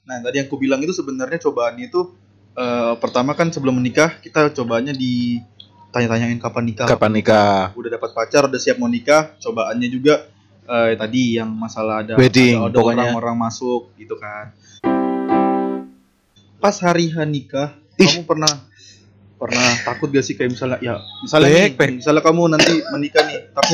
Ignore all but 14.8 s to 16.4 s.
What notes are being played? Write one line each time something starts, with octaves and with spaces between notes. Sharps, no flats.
G3 C4 E4 G4
G3 C4 E4 G4